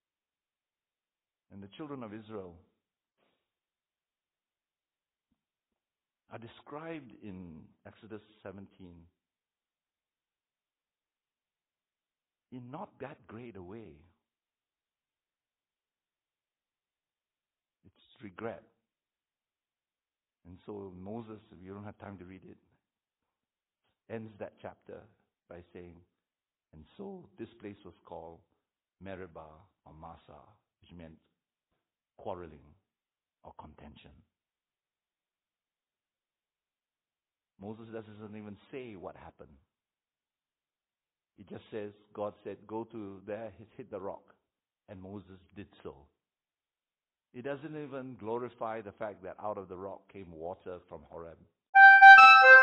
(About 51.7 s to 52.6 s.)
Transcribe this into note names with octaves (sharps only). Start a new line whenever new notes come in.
G5
G5
E6
C5